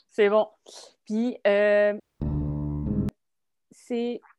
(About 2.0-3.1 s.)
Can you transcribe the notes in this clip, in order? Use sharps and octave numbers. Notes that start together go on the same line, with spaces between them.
D2
C2 G#2